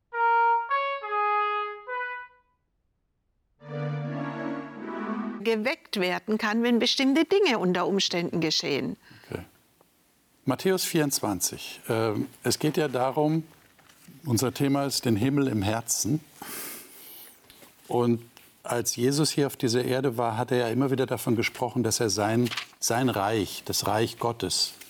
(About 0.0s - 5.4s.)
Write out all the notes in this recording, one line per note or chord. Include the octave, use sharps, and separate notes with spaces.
A#4
C#5
G#4
B4
D3 A#3 B3 D5
A#3 C#4 D4 E4 C#5
G#3 A3 B3 E4 F#4 G4